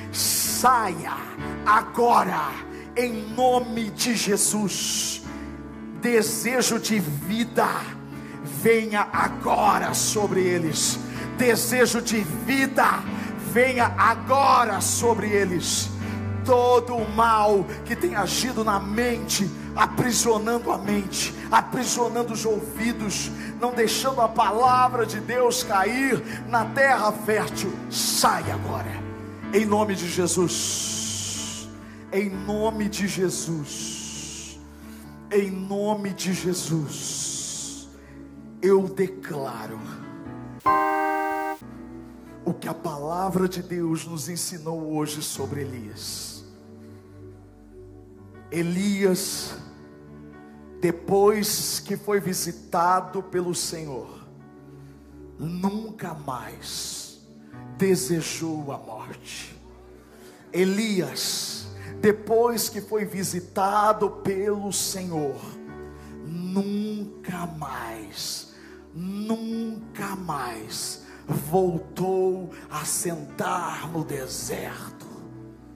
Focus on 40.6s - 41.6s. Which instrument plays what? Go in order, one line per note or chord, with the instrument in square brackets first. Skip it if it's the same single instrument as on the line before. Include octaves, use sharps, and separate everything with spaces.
[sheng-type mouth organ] D#4 G4 [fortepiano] C6